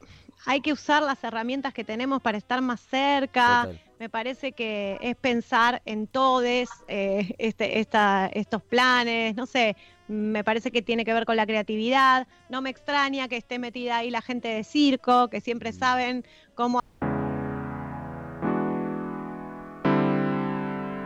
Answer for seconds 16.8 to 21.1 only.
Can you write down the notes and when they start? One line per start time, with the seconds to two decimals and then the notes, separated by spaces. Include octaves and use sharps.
17.02 E2 C#3 E3 G#3
18.42 E3 G#3 B3 D4 F#4
19.85 D3 G3 C4 E4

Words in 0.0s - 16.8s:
hay que usar las herramientas que tenemos para estar más cerca. Me parece que es pensar en todos eh, este, estos planes, no sé, me parece que tiene que ver con la creatividad. No me extraña que esté metida ahí la gente de circo, que siempre mm. saben cómo